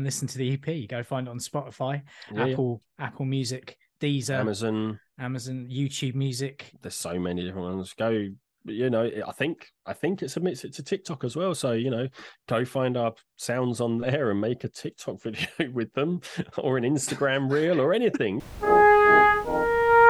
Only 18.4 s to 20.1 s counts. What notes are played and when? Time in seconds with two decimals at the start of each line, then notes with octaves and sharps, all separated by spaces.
18.63 C2 A#2 F3 G#4
19.04 C2 C3 D#3
19.45 F2 D#3 A#4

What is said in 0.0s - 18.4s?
listen to the EP. Go find it on Spotify, Yeah, yeah. Apple Apple Music, Deezer, Amazon. Amazon, YouTube Music. There's so many different ones. Go, you know, I think I think it submits it to TikTok as well. So you know, go find our sounds on there and make a TikTok video with them, or an Instagram reel, or anything.